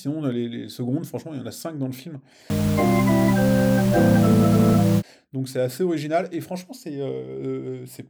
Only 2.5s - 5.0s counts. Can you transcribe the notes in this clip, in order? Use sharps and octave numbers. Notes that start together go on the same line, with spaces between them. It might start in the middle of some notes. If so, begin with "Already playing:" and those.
Already playing: G2 D#3 G#3
B2 G3 C4 F4 F5
E4 E5
C4 C5
A2 E3 G3 A#3 C4 C5
A3 A4
A3 A4